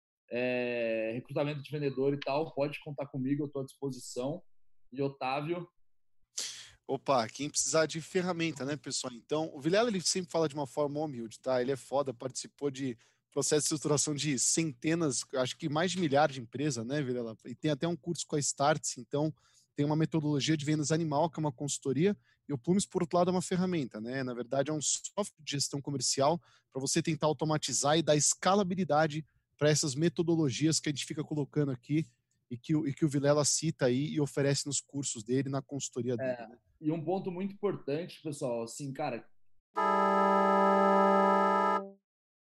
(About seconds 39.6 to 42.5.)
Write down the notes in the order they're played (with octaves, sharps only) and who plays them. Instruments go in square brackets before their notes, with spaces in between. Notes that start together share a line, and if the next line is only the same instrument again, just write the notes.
[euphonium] G3 [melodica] E4 G#4 A4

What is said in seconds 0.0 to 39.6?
é, recrutamento de vendedor e tal, pode contar comigo, eu estou à disposição. E Otávio? Opa, quem precisar de ferramenta, né, pessoal? Então, o Vilela ele sempre fala de uma forma humilde, tá? Ele é foda, participou de processo de estruturação de centenas, acho que mais de milhares de empresas, né, Vilela? E tem até um curso com a Starts, então tem uma metodologia de vendas animal, que é uma consultoria, e o Plumes, por outro lado, é uma ferramenta, né? Na verdade, é um software de gestão comercial para você tentar automatizar e dar escalabilidade para essas metodologias que a gente fica colocando aqui e que, e que o Vilela cita aí e oferece nos cursos dele, na consultoria dele. É, né? E um ponto muito importante, pessoal, assim, cara,